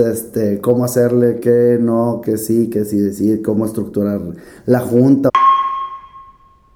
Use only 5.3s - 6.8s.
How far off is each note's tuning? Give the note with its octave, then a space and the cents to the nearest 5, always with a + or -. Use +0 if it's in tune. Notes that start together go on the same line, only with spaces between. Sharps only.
C#6 -45